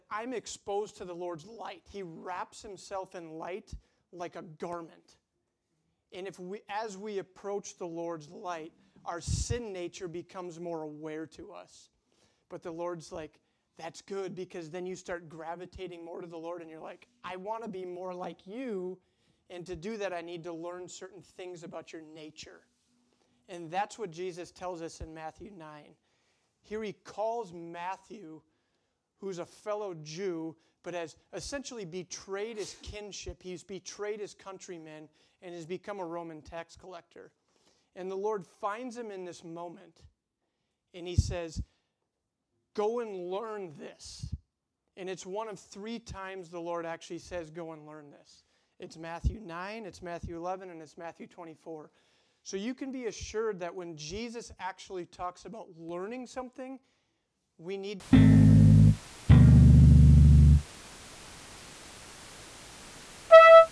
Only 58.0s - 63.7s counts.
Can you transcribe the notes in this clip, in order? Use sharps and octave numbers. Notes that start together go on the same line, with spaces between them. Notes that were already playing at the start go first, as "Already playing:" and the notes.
G#1 A3 C4
D2 B2 F3 A#3
E5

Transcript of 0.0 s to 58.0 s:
I'm exposed to the Lord's light. He wraps himself in light like a garment. And if we, as we approach the Lord's light, our sin nature becomes more aware to us. But the Lord's like, that's good because then you start gravitating more to the Lord and you're like, I want to be more like you. And to do that, I need to learn certain things about your nature. And that's what Jesus tells us in Matthew 9. Here he calls Matthew, who's a fellow Jew, but has essentially betrayed his kinship. He's betrayed his countrymen and has become a Roman tax collector. And the Lord finds him in this moment and he says, Go and learn this. And it's one of three times the Lord actually says, Go and learn this. It's Matthew 9, it's Matthew 11, and it's Matthew 24. So you can be assured that when Jesus actually talks about learning something, we need